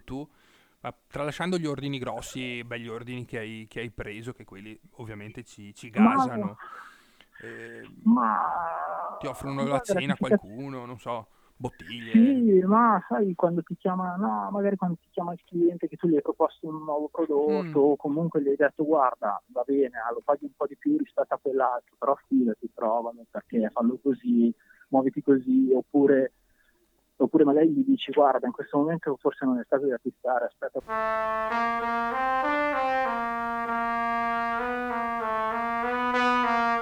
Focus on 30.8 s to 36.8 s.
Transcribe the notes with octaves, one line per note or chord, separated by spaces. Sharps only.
A3
A#3
A#3
C4
D4
C4
A#3
A#3
B3
A#3
A3
A#3
B3
B3
A#3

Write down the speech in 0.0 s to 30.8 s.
tu? tralasciando gli ordini grossi, begli ordini che hai, che hai preso, che quelli ovviamente ci, ci gasano. Ma... Eh, ma... Ti offrono la cena qualcuno, non so bottiglie. Sì, ma sai quando ti chiama, no, magari quando ti chiama il cliente che tu gli hai proposto un nuovo prodotto mm. o comunque gli hai detto guarda, va bene, ah, lo paghi un po' di più rispetto a quell'altro, però fidati, provano perché fallo così, muoviti così, oppure, oppure magari gli dici guarda, in questo momento forse non è stato di acquistare, aspetta